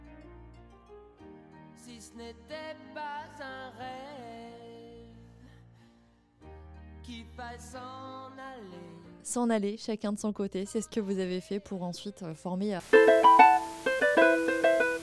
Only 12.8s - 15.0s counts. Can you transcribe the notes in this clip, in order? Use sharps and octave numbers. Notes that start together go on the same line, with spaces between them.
E4 A4 C5
C5 E5
G5 B5
F#5 A5
C5
B4 D5
E4 B4 C5 E5
C5
C5 E5
B4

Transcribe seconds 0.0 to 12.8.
Si ce n'était pas un rêve s'en aller. Chacun de son côté, c'est ce que vous avez fait pour ensuite euh, former euh,